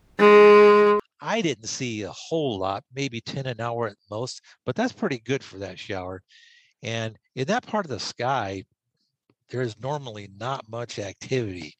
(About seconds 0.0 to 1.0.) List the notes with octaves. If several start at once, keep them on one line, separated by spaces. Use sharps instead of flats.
G#3